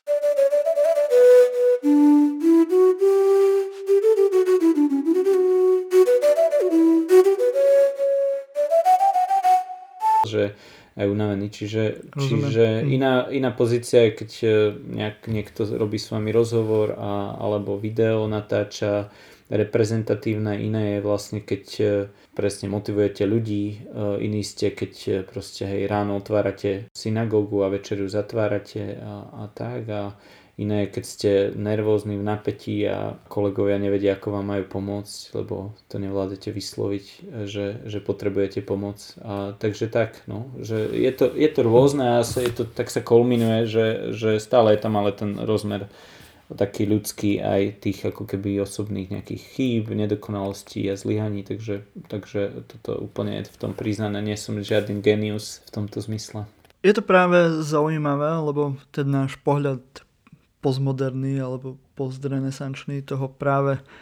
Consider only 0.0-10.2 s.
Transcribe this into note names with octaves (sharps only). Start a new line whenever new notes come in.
D5
D5
C#5
D5
E5
D5
E5
D5
B4
B4
D4
E4
F#4
G4
G4
A4
G4
F#4
F#4
E4
D4
C#4
E4
F#4
G4
F#4
F#4
B4
D5
E5
D5
F#4
E4
F#4
G4
B4
C#5
C#5
D5
E5
F#5
G5
F#5
G5
F#5
A5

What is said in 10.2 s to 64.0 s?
že aj unavený. Čiže, čiže hm. iná, iná pozícia je, keď e, nejak niekto robí s vami rozhovor a, alebo video natáča, reprezentatívne, iné je vlastne keď e, presne motivujete ľudí, e, iní ste keď proste hej, ráno otvárate synagógu a večer ju zatvárate a, a tak a iné keď ste nervózni v napätí a kolegovia nevedia ako vám majú pomôcť, lebo to nevládate vysloviť, že, že potrebujete pomoc a takže tak, no, že je to, je to rôzne a sa, je to, tak sa kulminuje, že, že stále je tam ale ten rozmer taký ľudský aj tých ako keby osobných nejakých chýb, nedokonalostí a zlyhaní, takže, takže toto úplne je v tom priznané, nie som žiadny genius v tomto zmysle. Je to práve zaujímavé, lebo ten náš pohľad postmoderný alebo postrenesančný toho práve